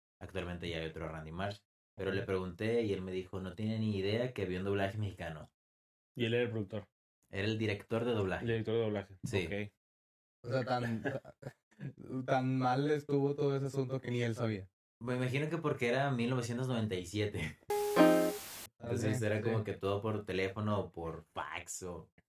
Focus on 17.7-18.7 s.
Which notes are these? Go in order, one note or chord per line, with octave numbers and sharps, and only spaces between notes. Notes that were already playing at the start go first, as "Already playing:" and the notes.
Already playing: G#4
F3 C4 D#4